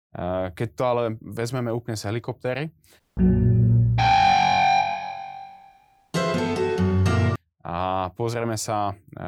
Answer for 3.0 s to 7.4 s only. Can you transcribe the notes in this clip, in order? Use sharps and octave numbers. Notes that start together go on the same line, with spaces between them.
B1 F#2 A#2 F#3
G5 G#5
F4 G#4 B4 C5 E5
B3 A4
F#4
F#2
D2 A#2 A#3 E4 A#4 D5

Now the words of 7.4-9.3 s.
a pozrieme sa,